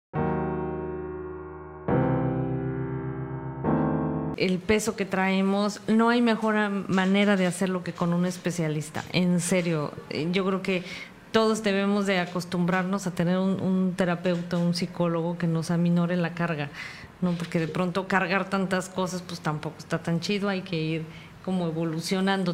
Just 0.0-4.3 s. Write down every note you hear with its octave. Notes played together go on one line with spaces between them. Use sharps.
D#2 D#3 F#3
C#2 C3 E3 C4
E2 D#3 A3 C4 E4